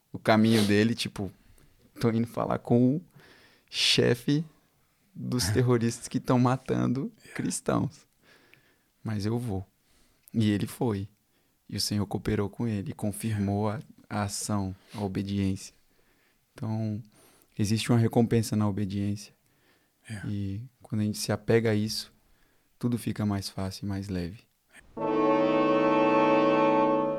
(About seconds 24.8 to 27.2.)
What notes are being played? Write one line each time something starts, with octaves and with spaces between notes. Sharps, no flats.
A2 D#3 A3 B3 C#5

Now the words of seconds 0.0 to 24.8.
o caminho dele, tipo, tô indo falar com o chefe dos terroristas que estão matando cristãos. Mas eu vou. E ele foi. E o Senhor cooperou com ele, confirmou a, a ação, a obediência. Então, existe uma recompensa na obediência. Yeah. E quando a gente se apega a isso, tudo fica mais fácil e mais leve.